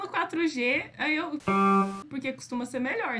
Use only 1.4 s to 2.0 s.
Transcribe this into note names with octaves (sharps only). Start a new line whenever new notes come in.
G3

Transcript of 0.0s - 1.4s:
no 4G, aí eu,